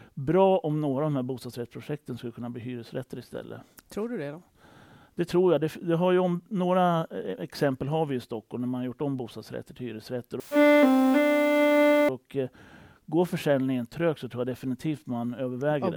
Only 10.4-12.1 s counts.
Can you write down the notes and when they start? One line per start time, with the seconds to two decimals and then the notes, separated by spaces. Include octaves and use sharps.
10.53 D4
10.83 C4
11.13 D4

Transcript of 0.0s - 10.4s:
bra om några av de här bostadsrättsprojekten skulle kunna bli hyresrätter istället. Tror du det då? Det tror jag. Det, det har ju om, några eh, exempel har vi i Stockholm när man har gjort om bostadsrätter till hyresrätter.